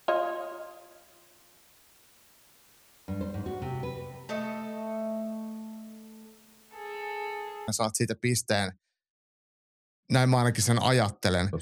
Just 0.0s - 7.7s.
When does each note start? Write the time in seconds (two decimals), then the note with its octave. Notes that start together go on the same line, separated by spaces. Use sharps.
0.08 F4 C#5 D#5
3.08 G2
3.21 C5
3.34 G#2
3.46 F#4
3.62 C3
3.83 B4
4.29 A3 A4 D#5
6.75 G#4 A4